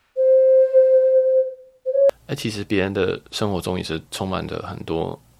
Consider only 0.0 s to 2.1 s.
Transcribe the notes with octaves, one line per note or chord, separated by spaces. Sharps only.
C5
C5
C#5